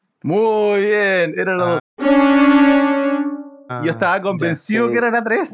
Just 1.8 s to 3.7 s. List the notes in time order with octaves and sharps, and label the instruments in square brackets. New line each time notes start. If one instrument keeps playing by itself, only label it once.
[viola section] C#4 D4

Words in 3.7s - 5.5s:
Ah, Yo estaba convencido que era la 3.